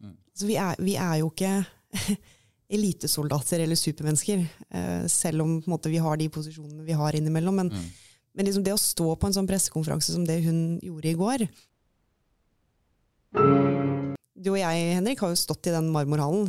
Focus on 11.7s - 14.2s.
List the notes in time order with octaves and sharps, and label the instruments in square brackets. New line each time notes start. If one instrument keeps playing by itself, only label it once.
[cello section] G2 C#3 F3 [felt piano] G#4 A4 E6